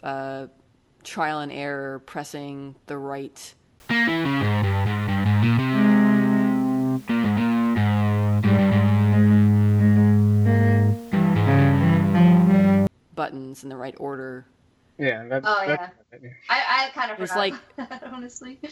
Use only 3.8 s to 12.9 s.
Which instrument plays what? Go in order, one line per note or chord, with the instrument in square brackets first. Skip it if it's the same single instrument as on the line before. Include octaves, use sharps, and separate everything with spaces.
[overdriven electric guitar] A#3
E3
C#3
G#2
G2
G#2
G2
G#2
A#2
C3
[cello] G#3
[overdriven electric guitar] A#2
G#2
A#2
G#2
[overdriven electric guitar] G#2 [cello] G3
[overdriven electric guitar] G2
G#2
[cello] G#3
G#3
A#3
[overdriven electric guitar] G2 [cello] E3
[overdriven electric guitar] G#2
[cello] C#3
[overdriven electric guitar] G2
[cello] E3
F3
G3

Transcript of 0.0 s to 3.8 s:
uh, trial and error, pressing the right